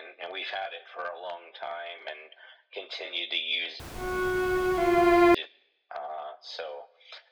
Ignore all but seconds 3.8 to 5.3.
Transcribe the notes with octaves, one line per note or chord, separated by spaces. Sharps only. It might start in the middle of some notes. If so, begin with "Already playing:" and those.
F#4
F4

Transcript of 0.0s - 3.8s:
and, and, we've had it for a long time and continue to use